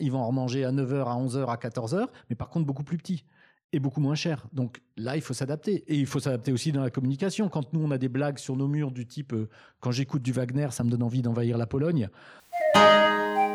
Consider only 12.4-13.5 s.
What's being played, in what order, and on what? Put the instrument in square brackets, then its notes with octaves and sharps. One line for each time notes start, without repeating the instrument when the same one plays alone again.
[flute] F5
D#5
D5
[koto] G#3 D#4 G#4 [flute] D#5
[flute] G5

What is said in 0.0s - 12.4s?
ils vont en remanger à 9 heures, à 11 heures, à 14 heures, mais par contre beaucoup plus petits et beaucoup moins cher. Donc là, il faut s'adapter. Et il faut s'adapter aussi dans la communication. Quand nous, on a des blagues sur nos murs du type euh, quand j'écoute du Wagner, ça me donne envie d'envahir la Pologne»,